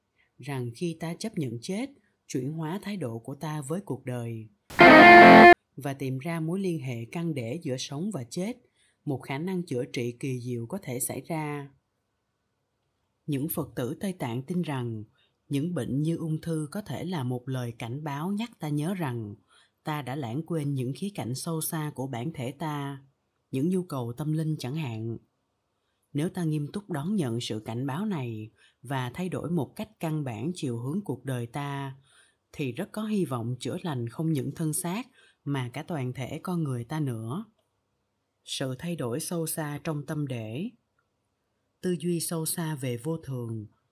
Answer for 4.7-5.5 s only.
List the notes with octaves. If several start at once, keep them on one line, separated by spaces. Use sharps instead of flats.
A3 C4 F4
D#4
A2 F4
A3 C4